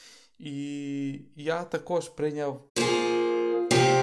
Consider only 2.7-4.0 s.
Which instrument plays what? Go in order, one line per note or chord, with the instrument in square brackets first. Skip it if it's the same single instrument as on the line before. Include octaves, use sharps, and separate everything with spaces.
[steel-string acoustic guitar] F3 A#3 F4 G#4
C3 F3 C4 G4